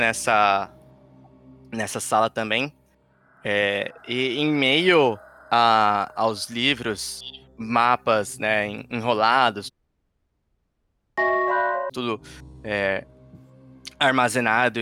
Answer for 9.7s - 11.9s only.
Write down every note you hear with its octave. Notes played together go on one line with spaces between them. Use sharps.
F#4 D#5 E5 G#5 C#6 A#6
D5 F5 B5 C6 F#6 G6
C#5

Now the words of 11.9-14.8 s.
tudo é, armazenado